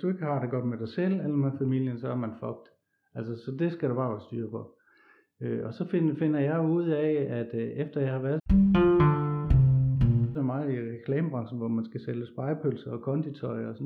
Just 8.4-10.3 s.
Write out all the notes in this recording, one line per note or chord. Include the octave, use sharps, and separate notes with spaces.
G3
F3
D3
C3
A#2